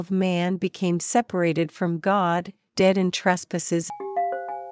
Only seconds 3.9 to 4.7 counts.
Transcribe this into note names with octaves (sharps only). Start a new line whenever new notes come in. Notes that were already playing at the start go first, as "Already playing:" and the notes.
Already playing: G#5
G4
F5
C5
G#5